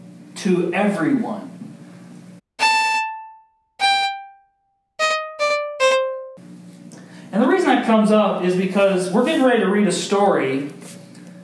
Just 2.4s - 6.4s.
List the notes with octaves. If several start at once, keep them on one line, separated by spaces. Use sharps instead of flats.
A5
G5
D#5
D5
C5